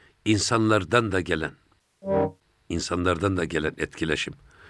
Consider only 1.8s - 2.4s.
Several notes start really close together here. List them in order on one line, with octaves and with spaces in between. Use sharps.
G3 F#2 D#3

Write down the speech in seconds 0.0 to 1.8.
insanlardan da gelen,